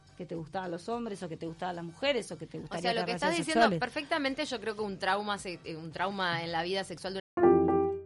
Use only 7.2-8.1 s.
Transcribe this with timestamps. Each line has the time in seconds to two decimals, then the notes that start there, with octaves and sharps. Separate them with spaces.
7.37 F4
7.43 F2 E3 G4
7.68 G4